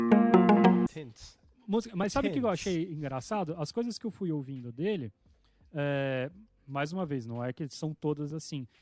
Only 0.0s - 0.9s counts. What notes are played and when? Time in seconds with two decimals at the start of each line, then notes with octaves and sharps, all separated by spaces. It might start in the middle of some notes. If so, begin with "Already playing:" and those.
Already playing: A#2
0.11 G#3 A#3
0.34 A#2 F#3
0.49 G#3
0.57 A#2
0.64 F#3 A#3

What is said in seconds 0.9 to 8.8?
Tints. Música, mas sabe o que eu achei engraçado? As coisas que eu fui ouvindo dele, é, mais uma vez, não é que são todas assim.